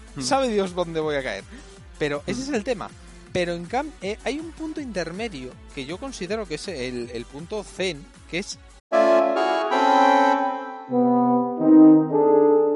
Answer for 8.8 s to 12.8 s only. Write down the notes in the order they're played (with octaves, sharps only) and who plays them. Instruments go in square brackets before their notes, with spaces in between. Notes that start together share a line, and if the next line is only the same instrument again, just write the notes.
[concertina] A3 C#4 F4 D5 E5 G#5
E4 F#4 G#4 C#6 F6
C4 C#4 A4 G5 B5
[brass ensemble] C3 B3
D#3 C4 D#4
D4 G#4 A4